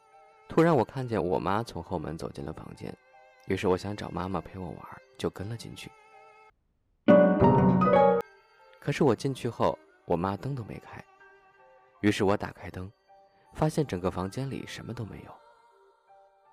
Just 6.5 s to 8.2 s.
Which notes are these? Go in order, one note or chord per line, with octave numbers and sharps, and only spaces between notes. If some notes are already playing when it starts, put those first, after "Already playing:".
F#3 G#3 B3 D4 D#4
G1 E2 C3 A#5
F#3
B4 D5 D#6
A#4 C#5 G#5